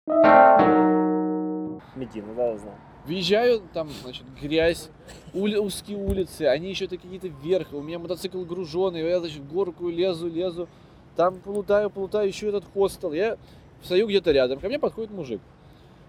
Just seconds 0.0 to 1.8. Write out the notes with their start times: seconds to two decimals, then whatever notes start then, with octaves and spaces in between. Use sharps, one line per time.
0.08 D#4 D#5 E5
0.24 A3 C4 D5 F6
0.59 F#3 D#4 A#4